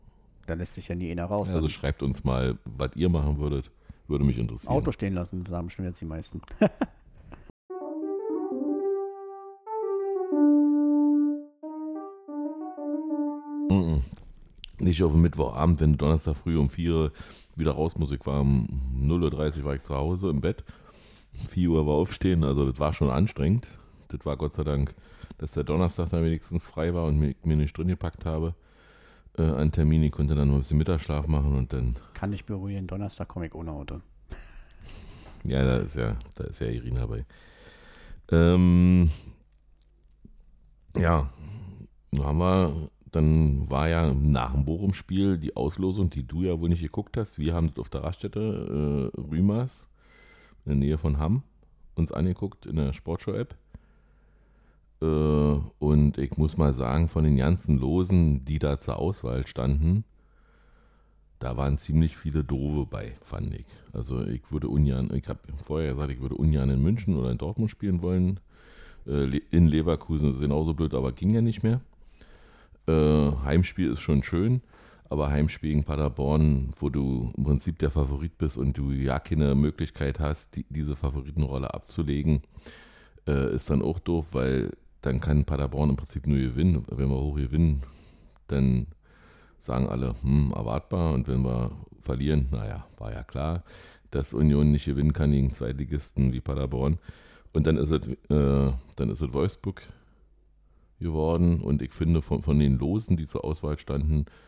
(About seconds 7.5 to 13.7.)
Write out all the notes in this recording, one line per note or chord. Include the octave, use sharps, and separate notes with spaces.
F#4
D4
D#4
G4
A4
D#4
F#4
G4
C4
D4
G4
G4
G4
A4
G4
G4
F#4
D4
D#4
G4
D4
D#4
F#4
D4
D#4
D4
D4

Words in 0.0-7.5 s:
Da lässt sich ja nie einer raus. Also Dann schreibt uns mal, was ihr machen würdet, würde mich interessieren. Auto stehen lassen, sagen bestimmt jetzt die meisten.